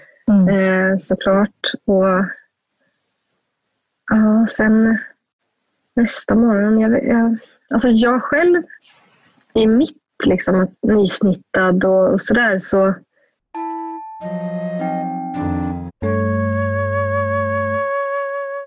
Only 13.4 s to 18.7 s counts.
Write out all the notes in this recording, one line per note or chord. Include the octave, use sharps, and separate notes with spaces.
E4 A5
F3 F#3 D#5
C4 D#4 G5
F2 D#3 D4
G2 A3 C#5